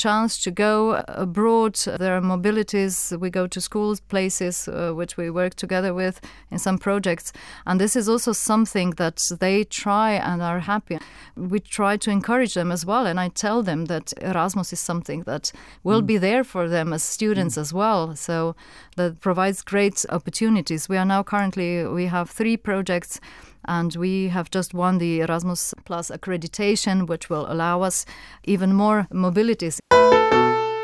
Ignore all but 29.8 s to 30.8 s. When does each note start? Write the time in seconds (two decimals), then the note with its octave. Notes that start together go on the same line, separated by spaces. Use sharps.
29.91 A3 B4
30.12 A4
30.32 B2 A4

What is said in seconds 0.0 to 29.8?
chance to go abroad. There are mobilities. We go to schools, places uh, which we work together with in some projects. And this is also something that they try and are happy. We try to encourage them as well. And I tell them that Erasmus is something that will mm. be there for them as students mm. as well. So, that provides great opportunities. We are now currently, we have three projects and we have just won the Erasmus Plus accreditation, which will allow us even more mobilities,